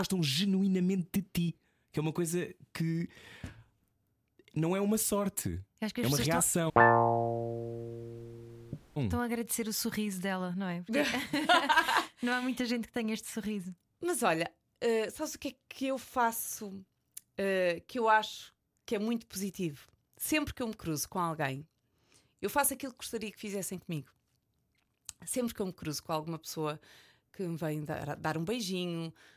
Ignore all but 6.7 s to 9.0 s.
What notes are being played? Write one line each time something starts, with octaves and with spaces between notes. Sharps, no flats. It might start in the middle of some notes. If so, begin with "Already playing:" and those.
A#2 A5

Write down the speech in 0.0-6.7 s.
gostam genuinamente de ti, que é uma coisa que não é uma sorte, Acho que é uma reação.